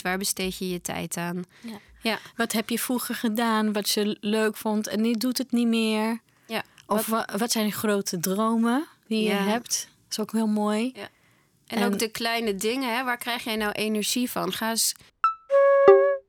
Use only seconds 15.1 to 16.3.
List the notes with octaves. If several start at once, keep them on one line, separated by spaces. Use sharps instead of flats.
E6
C#5
G4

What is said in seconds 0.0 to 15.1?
Waar besteed je je tijd aan? Ja. Ja, Wat heb je vroeger gedaan wat je leuk vond en nu doet het niet meer? ja, Of wat, wat zijn grote dromen die je Ja. hebt? Dat is ook heel mooi. Ja. En, En- ook de kleine dingen, hè? waar krijg jij nou energie van? Ga eens,